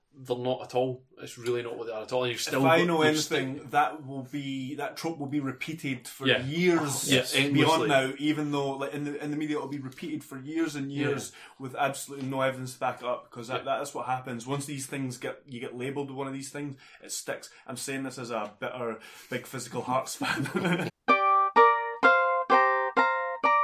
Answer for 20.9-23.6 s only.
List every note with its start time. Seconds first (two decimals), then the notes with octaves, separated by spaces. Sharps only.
21.08 G4 D5 G5 D6
21.56 A#4 D5 A#5 D6
22.03 C5 F5 C6
22.50 G4 C5 G5 A#5
22.97 C5 F5 A#5
23.44 D5 A#5 D6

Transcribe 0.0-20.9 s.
They're not at all. It's really not what they are at all. And you've still if I know anything, still- that will be that trope will be repeated for Yeah. years Yeah, endlessly. beyond now. Even though, like in the in the media, it'll be repeated for years and years with absolutely no evidence to back it up. Because that, that is what happens once these things get you get labelled with one of these things, it sticks. I'm saying this as a bitter, big physical Hearts fan.